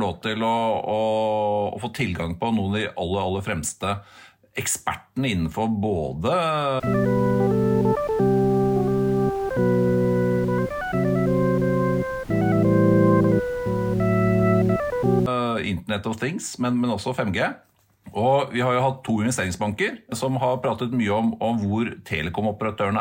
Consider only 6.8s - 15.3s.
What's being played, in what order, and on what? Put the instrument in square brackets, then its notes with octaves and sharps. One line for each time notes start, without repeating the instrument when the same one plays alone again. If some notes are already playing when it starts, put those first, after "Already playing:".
[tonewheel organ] B2 G3 E5
D5
B4
G4
A4
A4
D5
A4
C3 G3 G4
F#4
G4
C5
B2 F#3 B4
B4
C5
D5
F#5
C3 F#3 E5
D5
E5
C5
C5
A2 E3 G3 E5
F#5
E5
C5
C5
B4
A2 F#3
E5
E5
D5
B4
B2 F#3 G4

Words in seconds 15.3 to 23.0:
Internet of Things, men, men også 5G. Og Vi har jo hatt to investeringsbanker som har pratet mye om, om hvor telekomoperatørene